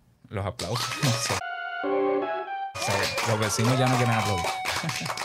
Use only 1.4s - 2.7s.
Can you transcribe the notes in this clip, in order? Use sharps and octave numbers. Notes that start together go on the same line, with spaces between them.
F5 F#5
D4 G4 C5 C#5
F#4 E5 G#5
G5